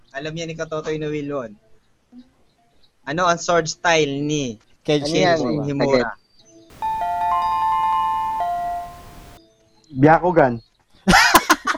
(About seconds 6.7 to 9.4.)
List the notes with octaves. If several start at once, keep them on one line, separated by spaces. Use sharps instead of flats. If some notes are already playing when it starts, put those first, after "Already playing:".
A5
F5
A5
C6
A5
C6
A5
C6
A5
C6
A5
F5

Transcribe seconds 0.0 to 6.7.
Alam niya ni Katotoy no Wilwon. Ano ang sword style ni Kenshin. Ano yan, Himura.